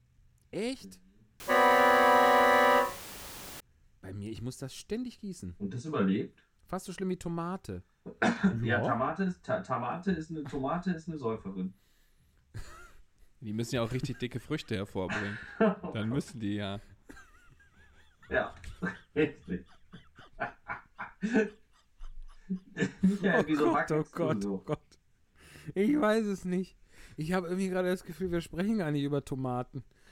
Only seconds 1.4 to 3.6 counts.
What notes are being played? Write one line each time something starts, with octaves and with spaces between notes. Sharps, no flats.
B3 C4 F#4 C#5 D5 B5